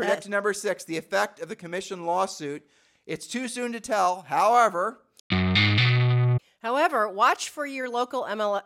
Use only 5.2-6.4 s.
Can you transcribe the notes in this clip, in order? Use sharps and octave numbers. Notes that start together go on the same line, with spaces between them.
F#2
G#2
B2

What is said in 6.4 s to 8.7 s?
However, watch for your local ML.